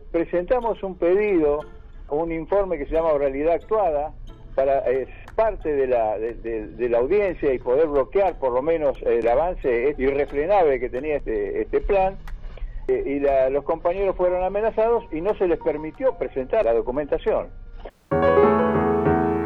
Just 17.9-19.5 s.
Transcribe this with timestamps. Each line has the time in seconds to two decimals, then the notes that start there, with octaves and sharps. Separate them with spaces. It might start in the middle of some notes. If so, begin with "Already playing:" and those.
18.11 E2 C#5
18.22 C#5
18.27 B4
18.37 G#4
18.43 A3 A4
18.59 B4
18.74 E2 G#4
19.06 E2